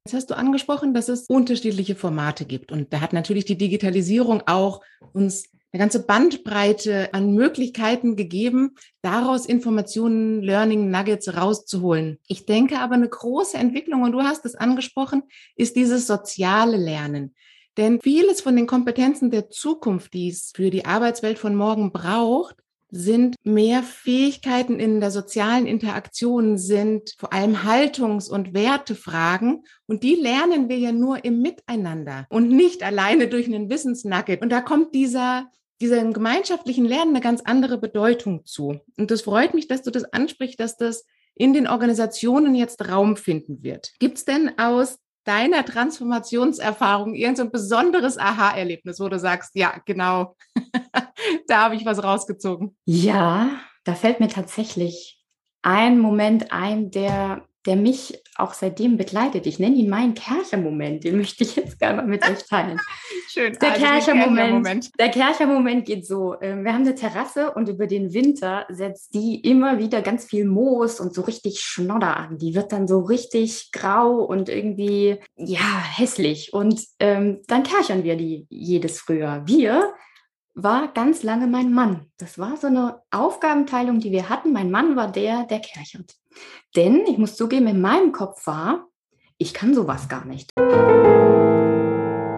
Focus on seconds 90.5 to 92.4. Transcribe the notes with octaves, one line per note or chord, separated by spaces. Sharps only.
C4 B4
A2 A#4
C4 A4
A2 G#4
A3
E3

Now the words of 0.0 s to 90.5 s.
Jetzt hast du angesprochen, dass es unterschiedliche Formate gibt. Und da hat natürlich die Digitalisierung auch uns eine ganze Bandbreite an Möglichkeiten gegeben, daraus Informationen, Learning Nuggets rauszuholen. Ich denke aber eine große Entwicklung, und du hast es angesprochen, ist dieses soziale Lernen. Denn vieles von den Kompetenzen der Zukunft, die es für die Arbeitswelt von morgen braucht, sind mehr Fähigkeiten in der sozialen Interaktion, sind vor allem Haltungs- und Wertefragen. Und die lernen wir ja nur im Miteinander und nicht alleine durch einen Wissensnugget. Und da kommt dieser diesem gemeinschaftlichen Lernen eine ganz andere Bedeutung zu. Und das freut mich, dass du das ansprichst, dass das in den Organisationen jetzt Raum finden wird. Gibt es denn aus deiner Transformationserfahrung irgendein so besonderes Aha-Erlebnis, wo du sagst, ja, genau, da habe ich was rausgezogen? Ja, da fällt mir tatsächlich ein Moment ein, der der mich auch seitdem begleitet. Ich nenne ihn meinen Kercher-Moment, den möchte ich jetzt gerne mal mit euch teilen. Schön. Der also Kercher-Moment. Der Kercher-Moment geht so. Ähm, wir haben eine Terrasse und über den Winter setzt die immer wieder ganz viel Moos und so richtig Schnodder an. Die wird dann so richtig grau und irgendwie, ja, hässlich. Und ähm, dann kerchern wir die jedes Frühjahr. Wir war ganz lange mein Mann. Das war so eine Aufgabenteilung, die wir hatten. Mein Mann war der, der kerchert. Denn ich muss zugeben, in meinem Kopf war, ich kann sowas gar nicht.